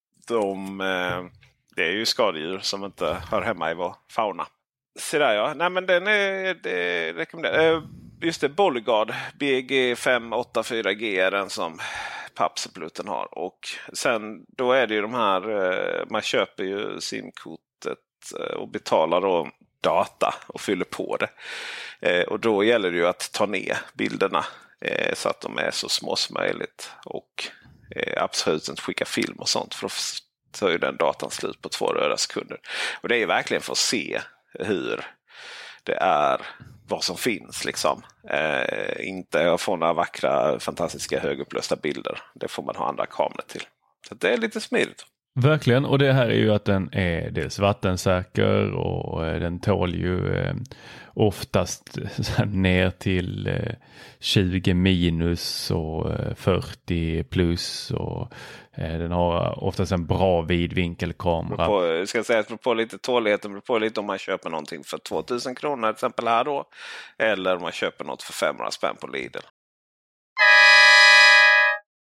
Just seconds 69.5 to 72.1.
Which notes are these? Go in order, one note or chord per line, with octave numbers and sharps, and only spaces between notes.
D5 D#5 G#5 B5